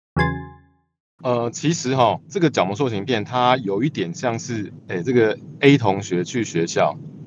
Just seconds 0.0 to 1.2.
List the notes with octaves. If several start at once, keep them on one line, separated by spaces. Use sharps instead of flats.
E2 C#3 F#3 G#5 C6 A6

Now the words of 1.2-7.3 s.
呃，其实哈，这个角膜塑形片它有一点像是，哎，这个 A 同学去学校，